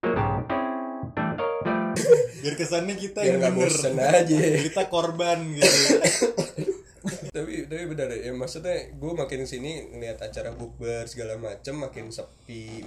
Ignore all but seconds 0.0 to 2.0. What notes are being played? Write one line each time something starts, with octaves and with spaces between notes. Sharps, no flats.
F3 F#3 G#3 A#3
B1 G#2 C#3 G4 A5
C4 C#4 E4 G#4 C#5 D5
E3 G3 A3 D4
A#4 C#5 D#5 F5
F3 G3 A3 B4 D5